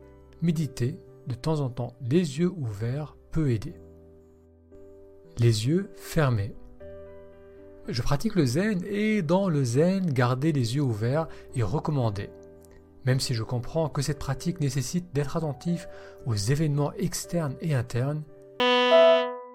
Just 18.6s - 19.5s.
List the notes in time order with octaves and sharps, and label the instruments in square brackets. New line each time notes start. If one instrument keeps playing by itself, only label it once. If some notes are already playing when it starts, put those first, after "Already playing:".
Already playing: [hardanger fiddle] B3
[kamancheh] E5